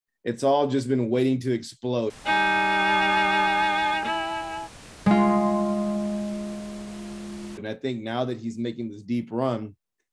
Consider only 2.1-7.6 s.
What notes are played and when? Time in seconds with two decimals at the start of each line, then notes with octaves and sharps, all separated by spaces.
2.26 G3 D#4 G#5
4.06 E4
5.06 G#3 F4